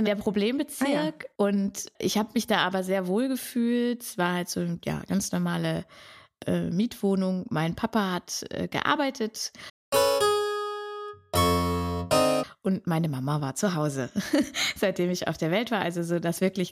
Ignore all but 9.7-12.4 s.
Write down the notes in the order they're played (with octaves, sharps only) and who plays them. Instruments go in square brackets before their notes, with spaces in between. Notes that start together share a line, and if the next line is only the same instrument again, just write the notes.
[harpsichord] C#4 A4 B4
G#4
F2 A4 C#6
D3 C4 D#4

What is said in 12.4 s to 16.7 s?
und meine Mama war zu Hause, seitdem ich auf der Welt war. Also so das wirklich